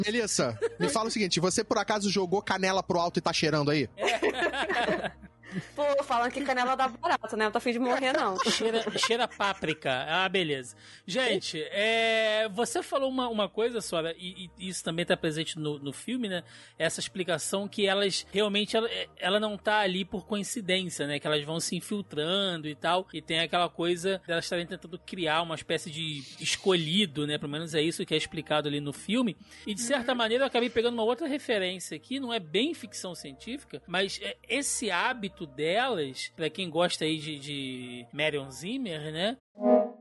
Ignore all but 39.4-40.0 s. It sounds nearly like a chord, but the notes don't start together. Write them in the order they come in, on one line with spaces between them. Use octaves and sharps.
G#3 B3 A#3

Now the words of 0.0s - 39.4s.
Melissa, me fala o seguinte: você por acaso jogou canela pro alto e tá cheirando aí? Pô, falando que canela dá barato, né? Não tô afim de morrer, não. Cheira, cheira páprica. Ah, beleza. Gente, é, você falou uma, uma coisa, Sora, e, e, isso também tá presente no, no filme, né? Essa explicação que elas realmente ela, ela não tá ali por coincidência, né? Que elas vão se infiltrando e tal. E tem aquela coisa delas estarem tentando criar uma espécie de escolhido, né? Pelo menos é isso que é explicado ali no filme. E de certa uhum. maneira eu acabei pegando uma outra referência aqui, não é bem ficção científica, mas é esse hábito delas, para quem gosta aí de, de Marion Zimmer, né?